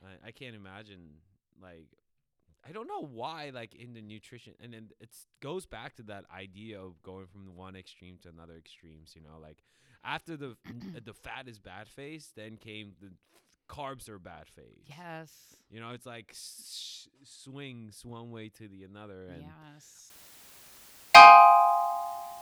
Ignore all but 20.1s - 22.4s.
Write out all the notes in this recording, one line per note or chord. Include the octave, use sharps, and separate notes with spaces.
F5 G5 G#5 C6 D#6 G6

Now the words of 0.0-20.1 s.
I, I can't imagine like I don't know why like in the nutrition and then it goes back to that idea of going from one extreme to another extremes, you know, like after the the fat is bad phase, then came the carbs are bad phase. Yes. You know, it's like s- swings one way to the another and yes.